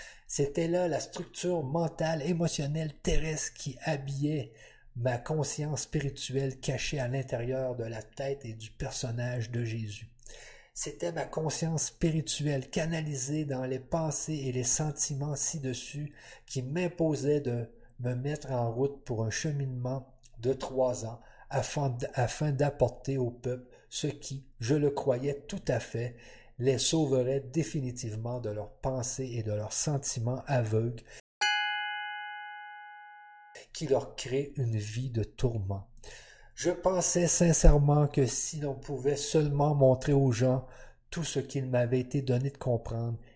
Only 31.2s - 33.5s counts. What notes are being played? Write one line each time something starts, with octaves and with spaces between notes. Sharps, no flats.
G#5 F#6 G#6 C7 D#7 F#7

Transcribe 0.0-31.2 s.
C'était là la structure mentale, émotionnelle, terrestre qui habillait ma conscience spirituelle cachée à l'intérieur de la tête et du personnage de Jésus. C'était ma conscience spirituelle canalisée dans les pensées et les sentiments ci-dessus qui m'imposaient de me mettre en route pour un cheminement de trois ans afin d'apporter au peuple ce qui, je le croyais tout à fait, les sauverait définitivement de leurs pensées et de leurs sentiments aveugles